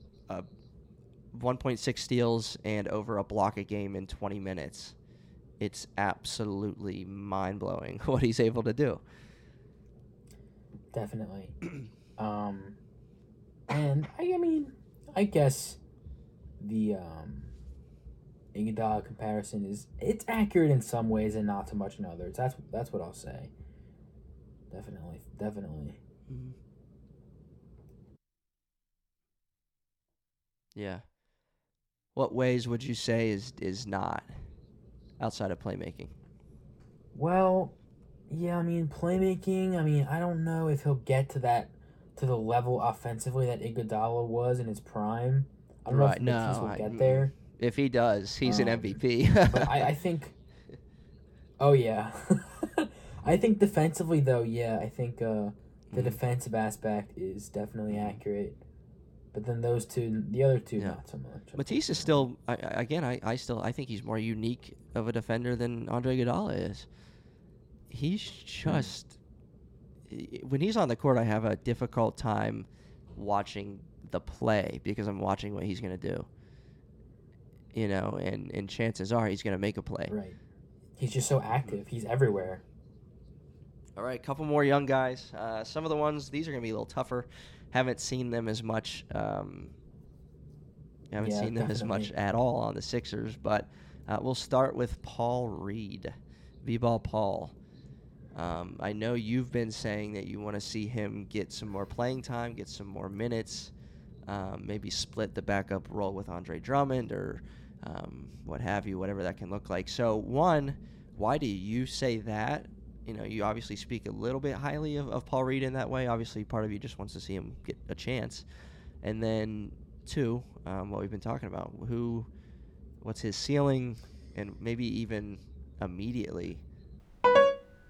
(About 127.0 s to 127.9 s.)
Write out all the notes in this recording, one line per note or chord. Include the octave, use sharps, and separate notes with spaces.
B4
C#5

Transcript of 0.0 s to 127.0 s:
uh, 1.6 steals and over a block a game in 20 minutes. It's absolutely mind blowing what he's able to do. Definitely. um, and I, I mean, I guess the um, Iguodala comparison is it's accurate in some ways and not so much in others. That's that's what I'll say. Definitely, definitely. Mhm. Yeah. What ways would you say is is not outside of playmaking? Well, yeah, I mean playmaking. I mean, I don't know if he'll get to that to the level offensively that Iguodala was in his prime. I don't Right, know if Matisse no, will get there. If he does, he's an Um, MVP. but I, I think. Oh yeah, I think defensively though, yeah, I think uh, the Mhm. defensive aspect is definitely accurate. But then those two, the other two, Yeah. not so much. Matisse is still, I, I- again, I, I still, I think he's more unique of a defender than Andre Iguodala is. He's just, when he's on the court, I have a difficult time watching the play because I'm watching what he's going to do. You know, and, and chances are he's going to make a play. Right. He's just so active. He's everywhere. All right, a couple more young guys. Uh, some of the ones, these are going to be a little tougher. Haven't seen them as much. Um, haven't Yeah, seen them as much at all on the Sixers, but uh, we'll start with Paul Reed, B-ball Paul. Um, I know you've been saying that you want to see him get some more playing time, get some more minutes, um, maybe split the backup role with Andre Drummond or um, what have you, whatever that can look like. So, one, why do you say that? You know, you obviously speak a little bit highly of, of Paul Reed in that way. Obviously, part of you just wants to see him get a chance. And then, two, um, what we've been talking about, who, what's his ceiling, and maybe even immediately,